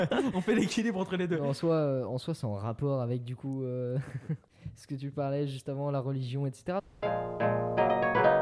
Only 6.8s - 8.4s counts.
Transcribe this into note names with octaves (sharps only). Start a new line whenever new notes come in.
A#2 F3 G#3 F5
A#2 F3 G#3
C#3 F#3 A#3 D#5
D#5
C#5
C#3 F#3 A#3 B4
D#4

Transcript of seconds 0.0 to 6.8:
on fait l'équilibre entre les deux. En soi, euh, en soi, c'est en rapport avec du coup euh, ce que tu parlais juste avant, la religion, etc.